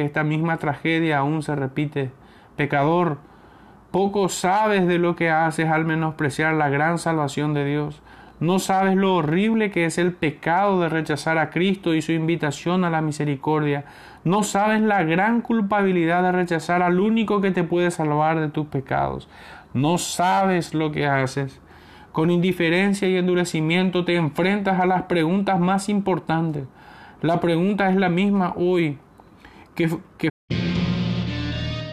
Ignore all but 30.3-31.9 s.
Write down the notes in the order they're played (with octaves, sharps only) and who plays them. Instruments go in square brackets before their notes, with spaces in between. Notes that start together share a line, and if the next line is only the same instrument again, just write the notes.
[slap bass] E2 A2 [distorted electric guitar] F3 F#3
[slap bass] D#1 A#2
[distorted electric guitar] D3
D#4